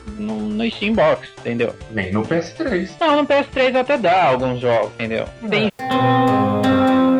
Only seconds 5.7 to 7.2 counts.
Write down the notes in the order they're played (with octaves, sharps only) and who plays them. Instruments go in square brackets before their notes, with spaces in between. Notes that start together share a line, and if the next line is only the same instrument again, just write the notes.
[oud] C4
[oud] B2 B3 [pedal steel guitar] C4
[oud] G#2 G#3
[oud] G2 G3 [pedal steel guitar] C4
[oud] F2 F3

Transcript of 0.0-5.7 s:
no, no Steambox, entendeu? Nem no PS3. Não, no PS3 até dá alguns jogos, entendeu? Tem É.